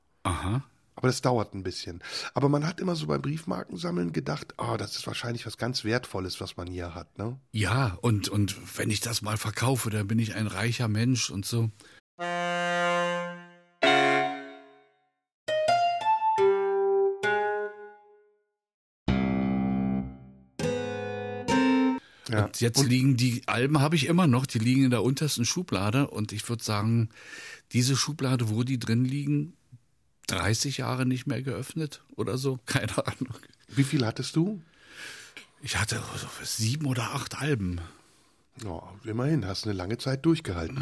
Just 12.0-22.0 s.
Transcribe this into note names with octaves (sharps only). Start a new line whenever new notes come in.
F3
C#3 F4 E5 F#5
D#5
F5
A5
G3
G#3
C2 A#2
G#2 B3
C4 A4 A#4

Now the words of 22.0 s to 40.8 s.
Ja. Und jetzt liegen die Alben, habe ich immer noch, die liegen in der untersten Schublade. Und ich würde sagen, diese Schublade, wo die drin liegen, 30 Jahre nicht mehr geöffnet oder so. Keine Ahnung. Wie viel hattest du? Ich hatte so sieben oder acht Alben. Ja, immerhin, hast eine lange Zeit durchgehalten.